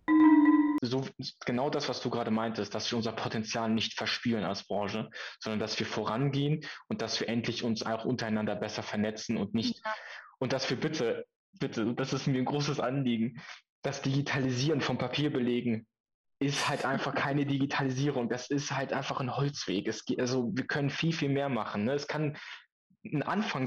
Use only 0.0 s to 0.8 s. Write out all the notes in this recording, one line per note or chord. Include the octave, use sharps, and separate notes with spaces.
D#4
D#4
D4
D#4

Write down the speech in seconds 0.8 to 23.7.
so genau das, was du gerade meintest, dass wir unser Potenzial nicht verspielen als Branche, sondern dass wir vorangehen und dass wir endlich uns auch untereinander besser vernetzen und nicht ja. und dass wir bitte, bitte, das ist mir ein großes Anliegen, das Digitalisieren von Papierbelegen ist halt einfach keine Digitalisierung. Das ist halt einfach ein Holzweg. Es geht, also wir können viel, viel mehr machen. Ne? Es kann ein Anfang